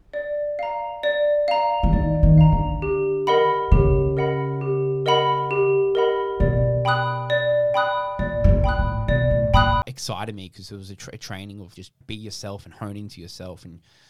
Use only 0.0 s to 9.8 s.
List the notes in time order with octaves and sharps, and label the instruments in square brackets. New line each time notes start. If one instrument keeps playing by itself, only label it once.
[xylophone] D5
F5 A#5
D5
F5 A#5
[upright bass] E3
[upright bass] D#3 [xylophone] D5
[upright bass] D#3
[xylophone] F5 A#5
[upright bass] D3
[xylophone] G4
A#4 D#5 F#5 B5
[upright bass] C#3 [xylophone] G4
[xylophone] A#4 D#5 F#5 B5
G4
A#4 D#5 F#5 B5
G4
A#4 D#5 F#5 B5
[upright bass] B2 [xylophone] D5
[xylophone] G5 B5 D#6 F#6
D5
G5 B5 D#6 F#6
[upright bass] A#2 [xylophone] D5
[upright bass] A2
A#2
[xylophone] G5 B5 D#6 F#6
[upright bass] A2
[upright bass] B2 [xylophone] D5
[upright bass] A2
[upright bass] A#2 [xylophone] G5 B5 D#6 F#6